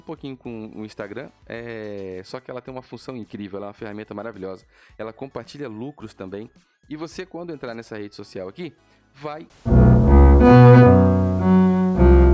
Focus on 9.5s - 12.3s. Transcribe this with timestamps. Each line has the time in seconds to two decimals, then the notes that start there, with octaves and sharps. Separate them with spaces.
9.66 F1 B1
10.04 C#2
10.43 B2 B3
10.86 F#2
11.40 F#3
11.96 C2 F3